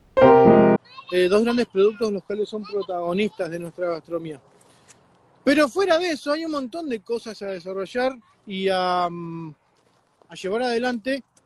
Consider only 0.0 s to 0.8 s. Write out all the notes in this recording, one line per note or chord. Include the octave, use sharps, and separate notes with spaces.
C5
C3 G4 A#4
F3 G#3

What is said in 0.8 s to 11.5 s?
eh, dos grandes productos los cuales son protagonistas de nuestra gastronomía. Pero fuera de eso hay un montón de cosas a desarrollar y a, mm, llevar adelante